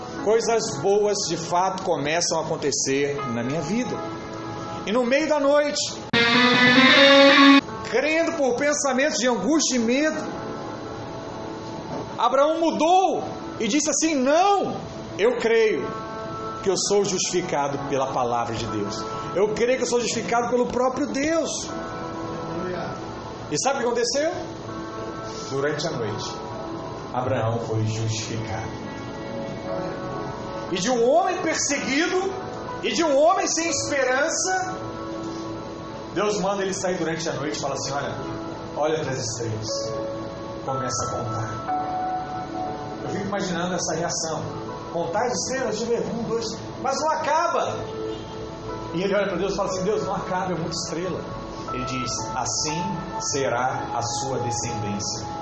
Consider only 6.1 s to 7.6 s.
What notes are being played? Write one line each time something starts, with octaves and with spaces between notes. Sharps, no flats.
A#3
B3
B3
B3
C4
D4
C#4
D4
C#4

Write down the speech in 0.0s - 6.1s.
coisas boas de fato começam a acontecer na minha vida. E no meio da noite,